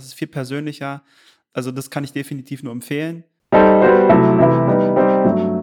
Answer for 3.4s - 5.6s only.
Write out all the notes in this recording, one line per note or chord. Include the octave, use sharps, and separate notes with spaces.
G3 D#4 A4 C5
G3 B3 F#4 C5
C3 F#3 A3 E4 A4
C3 E3 A3 E4
G3 B3 D#4
G3 C4 D#4 G4
G2 F#3 A3